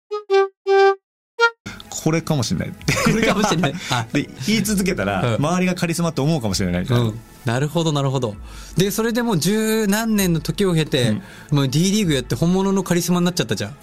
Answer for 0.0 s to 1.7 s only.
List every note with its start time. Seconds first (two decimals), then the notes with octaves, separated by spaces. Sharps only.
0.10 G#4
0.29 G4
0.66 G4
1.38 A#4